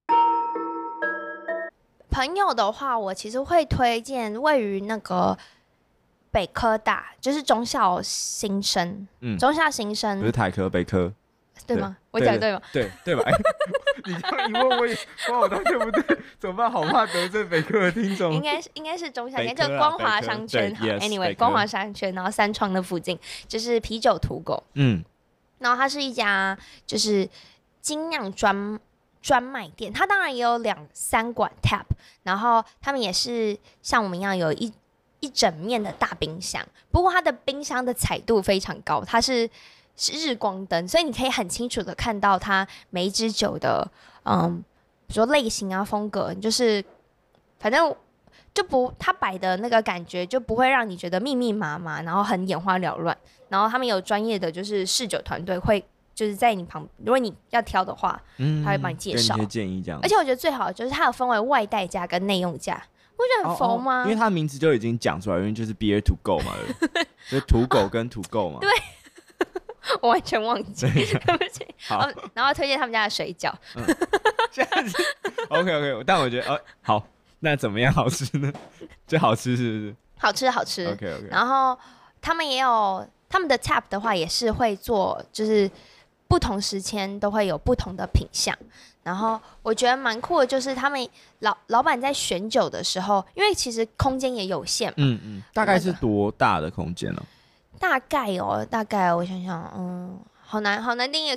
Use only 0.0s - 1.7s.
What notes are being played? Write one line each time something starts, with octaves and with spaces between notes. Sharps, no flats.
E4 G4 A#4 A#5
E4 G4 A#4
F4 A#4 D5
F4 A#4 E5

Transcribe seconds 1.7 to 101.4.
朋友的话，我其实会推荐位于那个。北科大就是中校新生，嗯，中校新生不是台科北科，对吗？我讲对吗？对对吧？你这样一问我也帮我答对不对？怎么办？好怕得罪北科的听众。应该是应该是中校，应该就光华商圈。好，Anyway，光华商圈，然后三创的附近 就是啤酒土狗，嗯，然后它是一家就是精酿专 专卖店，它当然也有两三管 Tap，然后他们也是像我们一样有一。一整面的大冰箱，不过它的冰箱的彩度非常高，它是日光灯，所以你可以很清楚的看到它每一支酒的，嗯，比如说类型啊、风格，就是反正就不，它摆的那个感觉就不会让你觉得密密麻麻，然后很眼花缭乱。然后他们有专业的就是试酒团队会就是在你旁，如果你要挑的话，嗯，他会帮你介绍，建议这样。而且我觉得最好的就是它有分为外带价跟内用价。不觉得很疯吗？哦哦？因为它名字就已经讲出来，因为就是 beer to go 嘛，就土狗跟土狗嘛。对，我完全忘记，对 不起。好，然后推荐他们家的水饺。嗯、这样子，OK OK。但我觉得，哦，好，那怎么样好吃呢？最好吃是不是？好吃，好吃。OK OK。然后 他们也有他们的 tap 的话，也是会做，就是 不同时间都会有不同的品相。然后我觉得蛮酷的，就是他们老老板在选酒的时候，因为其实空间也有限嘛，嗯嗯，大概是多大的空间呢？大概哦，大概我想想，嗯，好难好难定义。